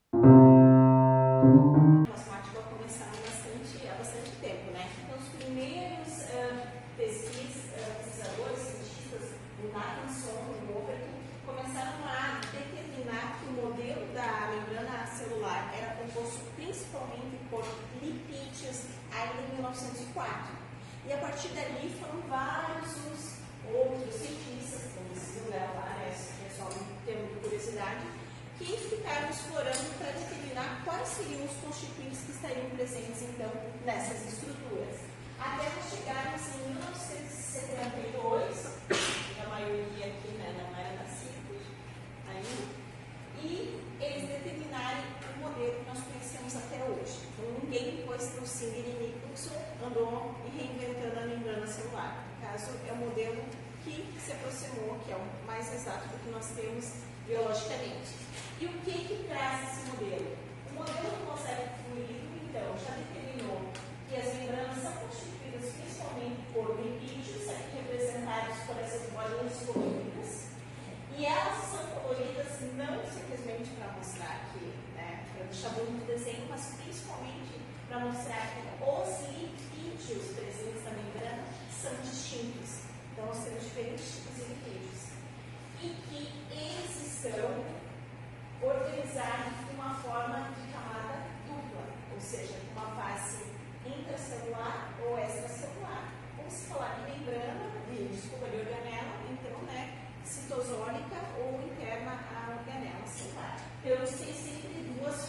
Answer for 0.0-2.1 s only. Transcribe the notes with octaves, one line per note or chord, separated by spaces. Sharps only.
A#2
C3
C3
D3
D#3